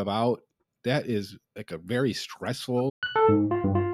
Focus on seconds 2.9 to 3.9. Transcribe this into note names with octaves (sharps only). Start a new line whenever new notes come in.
F#6
A4
G#2
F4
G2
F4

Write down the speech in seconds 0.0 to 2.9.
about, that is like a very stressful,